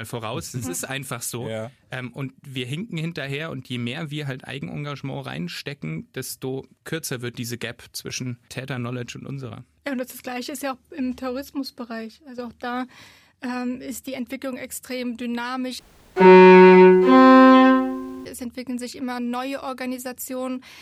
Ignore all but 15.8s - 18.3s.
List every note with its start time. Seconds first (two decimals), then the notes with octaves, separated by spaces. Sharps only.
16.18 F#3
17.04 C4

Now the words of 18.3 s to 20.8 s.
Es entwickeln sich immer neue Organisationen.